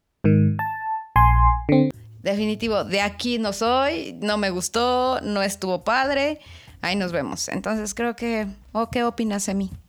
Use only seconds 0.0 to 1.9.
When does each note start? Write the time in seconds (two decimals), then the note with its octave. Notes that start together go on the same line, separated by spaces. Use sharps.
0.24 G#2 D#3
0.59 A5
1.16 A#1 G#5 C6
1.69 D3 C4